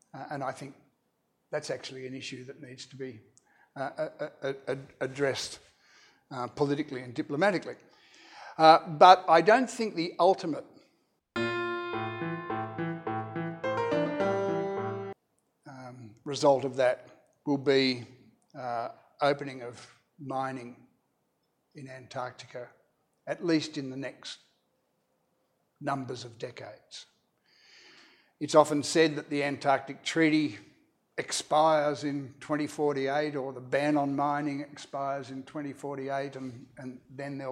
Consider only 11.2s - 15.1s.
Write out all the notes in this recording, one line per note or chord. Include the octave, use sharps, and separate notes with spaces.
A#2 F4
A2
E3
A2
E3
A2
E3
A2 C5
A#4
E3 D4
D4
A2 G3
E3
A2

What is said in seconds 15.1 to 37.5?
um, result of that will be opening of mining in Antarctica, at least in the next numbers of decades. It's often said that the Antarctic Treaty expires in 2048 or the ban on mining expires in 2048 and, and then there'll